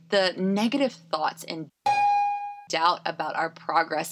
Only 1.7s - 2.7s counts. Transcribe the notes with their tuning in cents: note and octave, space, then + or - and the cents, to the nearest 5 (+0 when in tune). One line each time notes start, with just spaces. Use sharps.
G#5 -30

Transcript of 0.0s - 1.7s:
The negative thoughts and